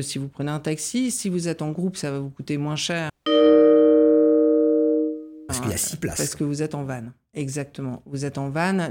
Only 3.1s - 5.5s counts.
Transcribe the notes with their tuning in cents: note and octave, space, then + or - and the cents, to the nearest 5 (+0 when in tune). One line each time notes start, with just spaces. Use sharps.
D#4 +0 A#4 +0 D5 +0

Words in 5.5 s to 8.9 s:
Parce qu'il y a six places. Parce que vous êtes en van. Exactement. Vous êtes en van.